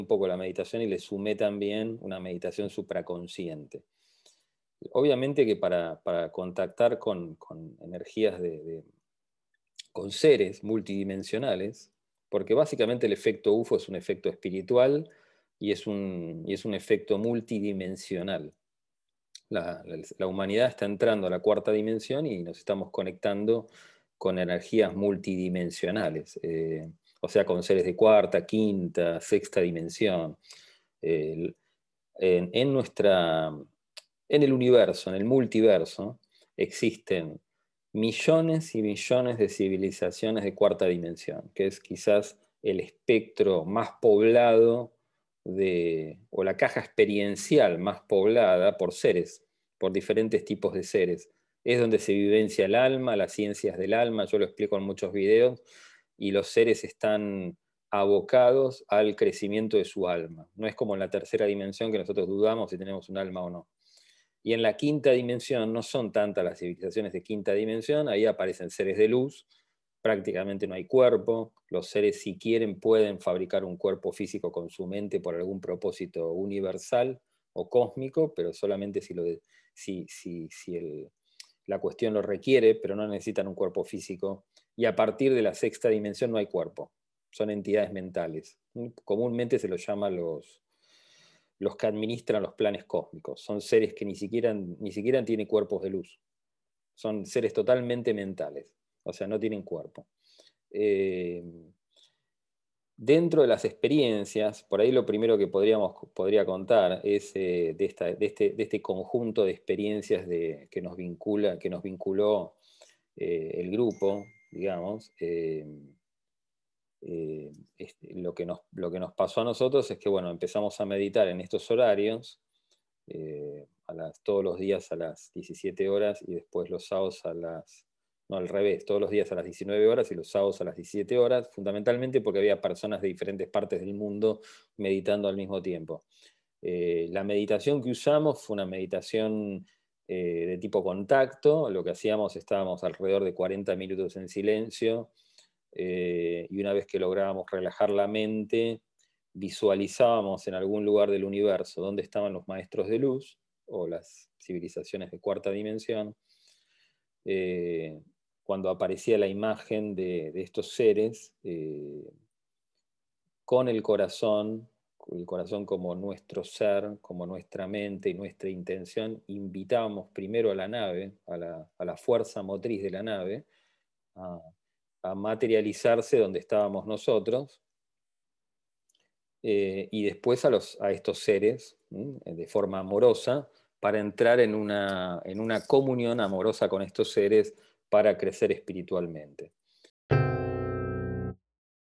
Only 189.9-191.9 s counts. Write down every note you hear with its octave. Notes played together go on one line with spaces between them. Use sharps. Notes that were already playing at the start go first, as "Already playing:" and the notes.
B1 F#2 A#2 C#3 C4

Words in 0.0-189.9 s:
poco la meditación y le sumé también una meditación supraconsciente. Obviamente que para, contactar con, energías de, con seres multidimensionales, porque básicamente el efecto UFO es un efecto espiritual y es un, y es un efecto multidimensional. La, humanidad está entrando a la cuarta dimensión y nos estamos conectando con energías multidimensionales, eh, o sea, con seres de cuarta, quinta, sexta dimensión. en, nuestra, en el universo, en el multiverso, existen millones y millones de civilizaciones de cuarta dimensión, que es quizás el espectro más poblado de, o la caja experiencial más poblada por seres, por diferentes tipos de seres. Es donde se vivencia el alma, las ciencias del alma, yo lo explico en muchos videos, y los seres están abocados al crecimiento de su alma. No es como en la tercera dimensión que nosotros dudamos si tenemos un alma o no. Y en la quinta dimensión no son tantas las civilizaciones de quinta dimensión, ahí aparecen seres de luz, prácticamente no hay cuerpo, los seres si quieren pueden fabricar un cuerpo físico con su mente por algún propósito universal o cósmico, pero solamente si, lo si, si, si la cuestión lo requiere, pero no necesitan un cuerpo físico. Y a partir de la sexta dimensión no hay cuerpo, son entidades mentales. Comúnmente se los llama los, los que administran los planes cósmicos. Son seres que ni siquiera, ni siquiera tienen cuerpos de luz. Son seres totalmente mentales, o sea, no tienen cuerpo. Eh, dentro de las experiencias, por ahí lo primero que podríamos, podría contar es eh, de, esta, de, este, de, este, conjunto de experiencias de, que, nos vincula, que nos vinculó eh, el grupo, digamos. Eh, este, lo, que nos, lo que nos pasó a nosotros es que bueno, empezamos a meditar en estos horarios, eh, todos los días a las 17 horas y después los sábados a las, no al revés, todos los días a las 19 horas y los sábados a las 17 horas, fundamentalmente porque había personas de diferentes partes del mundo meditando al mismo tiempo. Eh, la meditación que usamos fue una meditación de tipo contacto, lo que hacíamos estábamos alrededor de 40 minutos en silencio, eh, y una vez que lográbamos relajar la mente, visualizábamos en algún lugar del universo dónde estaban los maestros de luz o las civilizaciones de cuarta dimensión. Eh, cuando aparecía la imagen de, estos seres, eh, con el corazón, el corazón como nuestro ser, como nuestra mente y nuestra intención, invitábamos primero a la nave, a la, fuerza motriz de la nave, a, materializarse donde estábamos nosotros, eh, y después a, estos seres de forma amorosa para entrar en una, en una, comunión amorosa con estos seres para crecer espiritualmente.